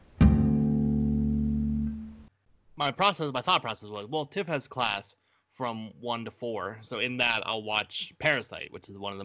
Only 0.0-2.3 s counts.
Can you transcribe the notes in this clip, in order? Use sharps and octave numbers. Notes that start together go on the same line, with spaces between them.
D2 C4